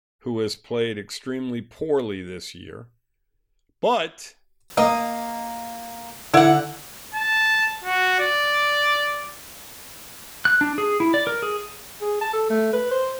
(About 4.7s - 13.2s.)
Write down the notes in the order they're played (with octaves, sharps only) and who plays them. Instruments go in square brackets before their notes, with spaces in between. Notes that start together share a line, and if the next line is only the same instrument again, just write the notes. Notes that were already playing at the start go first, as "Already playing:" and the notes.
[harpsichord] A#3 [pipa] D#5
[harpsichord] D3 [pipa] E4 F#5
[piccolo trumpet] A5
F#4
D5
[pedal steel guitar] F#6
D4
G#4
E4
D5
A#4
G#4
[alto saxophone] G#4
A5
A4
A3
B4
C5